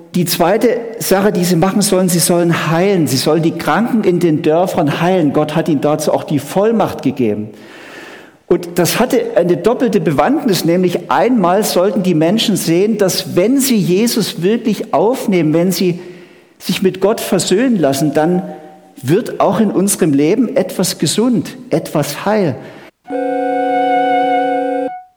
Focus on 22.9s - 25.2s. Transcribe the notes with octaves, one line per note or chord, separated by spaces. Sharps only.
C#4 B4 C5 F#5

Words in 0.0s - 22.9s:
die zweite Sache, die sie machen sollen, sie sollen heilen. Sie sollen die Kranken in den Dörfern heilen. Gott hat ihnen dazu auch die Vollmacht gegeben. Und das hatte eine doppelte Bewandtnis, nämlich einmal sollten die Menschen sehen, dass wenn sie Jesus wirklich aufnehmen, wenn sie sich mit Gott versöhnen lassen, dann wird auch in unserem Leben etwas gesund, etwas heil